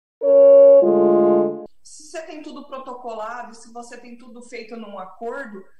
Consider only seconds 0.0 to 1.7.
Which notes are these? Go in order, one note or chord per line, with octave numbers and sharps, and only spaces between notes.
C#4 A#4 C#5
D3 G#3 A3 F4